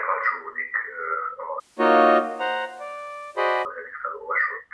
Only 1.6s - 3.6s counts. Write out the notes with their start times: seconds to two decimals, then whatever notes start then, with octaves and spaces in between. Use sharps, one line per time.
1.79 A#3 D#4 F4 F#4 C#5 D#5
2.40 C5 F#5 A#5
2.80 D5
3.37 F#4 G#4 C5 D5 D#5 B5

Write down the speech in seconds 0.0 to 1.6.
kapcsolódik uh,